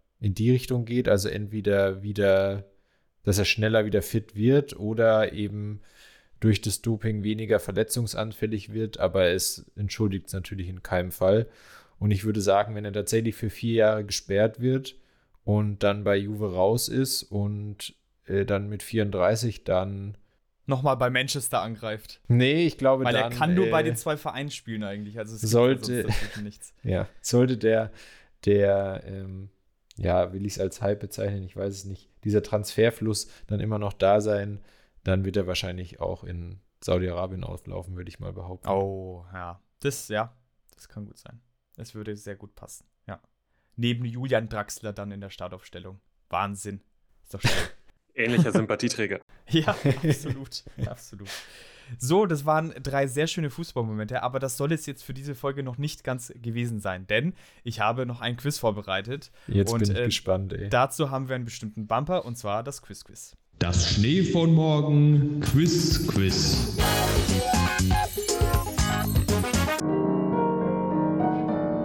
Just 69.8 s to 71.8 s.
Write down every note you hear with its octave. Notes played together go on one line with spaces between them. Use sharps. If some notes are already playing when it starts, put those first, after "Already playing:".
Already playing: F#1 D#3
G4
F#2
F#1 A#4
F#1 C5
D#3 D5
A2 F#5
A#1 D5